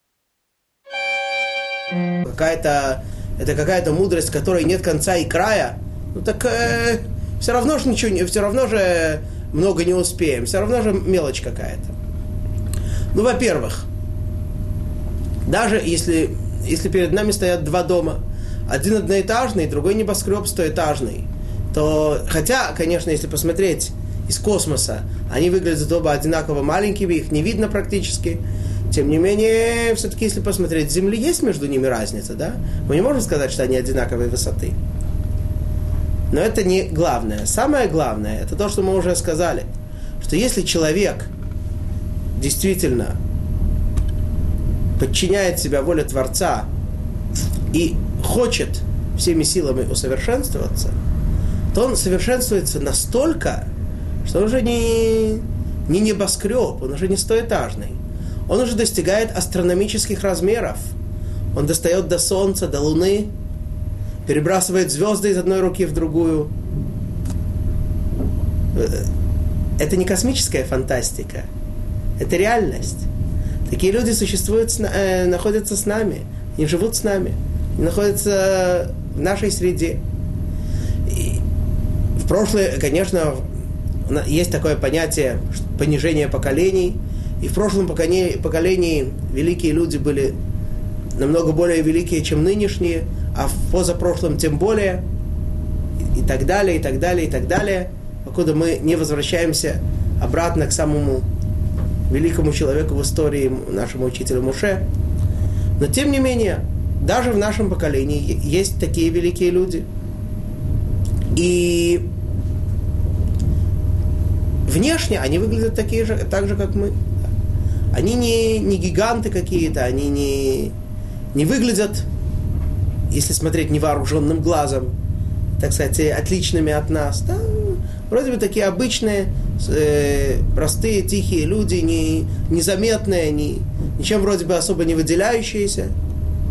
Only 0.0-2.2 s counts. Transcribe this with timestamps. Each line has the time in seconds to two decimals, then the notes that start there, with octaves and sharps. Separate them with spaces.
0.88 C#5 G5
1.89 F3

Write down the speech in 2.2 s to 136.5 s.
какая-то, это какая-то мудрость, которой нет конца и края, ну так э, все равно же ничего, все равно же много не успеем, все равно же мелочь какая-то. Ну, во-первых, даже если, если перед нами стоят два дома, один одноэтажный, другой небоскреб стоэтажный, то, хотя, конечно, если посмотреть из космоса, они выглядят оба одинаково маленькими, их не видно практически. Тем не менее, все-таки, если посмотреть, Земли есть между ними разница, да? Мы не можем сказать, что они одинаковой высоты. Но это не главное. Самое главное, это то, что мы уже сказали, что если человек действительно подчиняет себя воле Творца и хочет всеми силами усовершенствоваться, то он совершенствуется настолько, что он уже не, не небоскреб, он уже не стоэтажный. Он уже достигает астрономических размеров. Он достает до Солнца, до Луны, перебрасывает звезды из одной руки в другую. Это не космическая фантастика, это реальность. Такие люди существуют, э, находятся с нами, они живут с нами, они находятся в нашей среде. И в прошлое, конечно, есть такое понятие понижения поколений, и в прошлом поколении, поколении великие люди были намного более великие, чем нынешние, а в позапрошлом тем более, и так далее, и так далее, и так далее, покуда мы не возвращаемся обратно к самому великому человеку в истории, нашему учителю Муше. Но тем не менее, даже в нашем поколении есть такие великие люди. И внешне они выглядят такие же, так же, как мы. Они не, не гиганты какие-то, они не, не выглядят, если смотреть невооруженным глазом, так сказать, отличными от нас. Да, вроде бы такие обычные, э, простые, тихие люди, не, незаметные, не, ничем вроде бы особо не выделяющиеся.